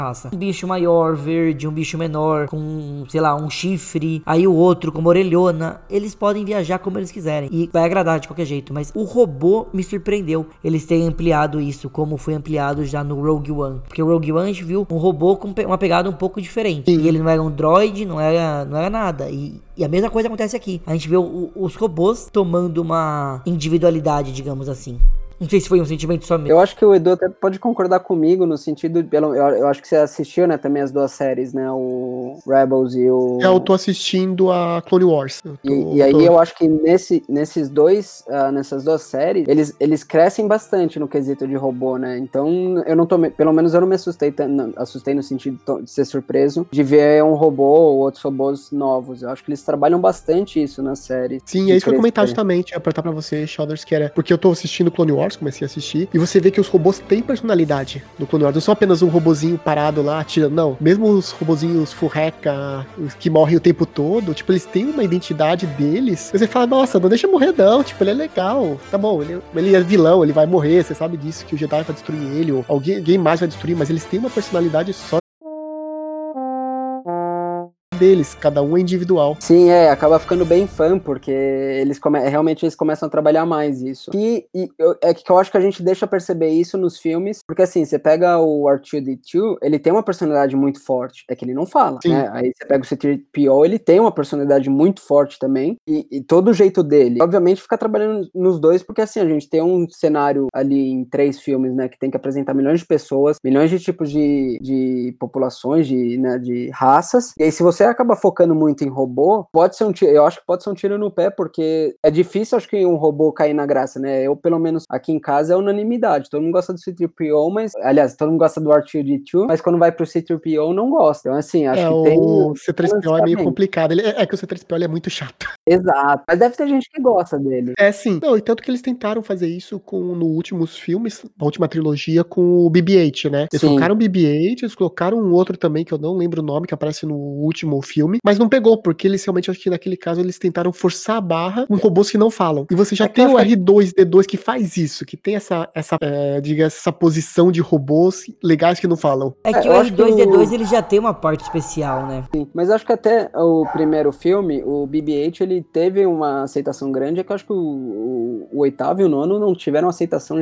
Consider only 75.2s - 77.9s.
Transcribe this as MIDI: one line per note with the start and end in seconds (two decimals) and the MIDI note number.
75.44 76.32 63
76.35 76.97 60
77.07 77.62 53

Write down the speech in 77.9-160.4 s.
deles, cada um é individual. Sim, é, acaba ficando bem fã, porque eles realmente eles começam a trabalhar mais isso. E, e eu, é que eu acho que a gente deixa perceber isso nos filmes, porque assim, você pega o R2D2, ele tem uma personalidade muito forte. É que ele não fala, Sim. né? Aí você pega o C-3PO, ele tem uma personalidade muito forte também. E, e, todo o jeito dele. Obviamente, fica trabalhando nos dois, porque assim, a gente tem um cenário ali em três filmes, né? Que tem que apresentar milhões de pessoas, milhões de tipos de, de populações, de, né, de raças. E aí, se você acaba focando muito em robô, pode ser um tiro. Eu acho que pode ser um tiro no pé, porque é difícil, acho que um robô cair na graça, né? Eu, pelo menos aqui em casa, é unanimidade. Todo mundo gosta do C-3PO, mas aliás, todo mundo gosta do R2D2, mas quando vai pro C3PO não gosta. Então, assim, acho é, que tem. O C3PO é meio complicado. Ele, é, é que o C3PO é muito chato. Exato. Mas deve ter gente que gosta dele. É, sim. Não, e tanto que eles tentaram fazer isso com no últimos filmes, na última trilogia, com o BB-8, né? Eles sim. colocaram o BB-8, eles colocaram um outro também, que eu não lembro o nome, que aparece no último filme, mas não pegou, porque eles realmente, acho que naquele caso, eles tentaram forçar a barra com robôs que não falam. E você já é tem o R2-D2 que faz isso, que tem essa, essa, é, diga, essa posição de robôs legais que não falam. É que é, o R2D2 o... ele já tem uma parte especial, né? Sim, mas acho que até o primeiro filme, o BB-8, ele teve uma aceitação grande, é que eu acho que o, o, o oitavo e o nono não tiveram aceitação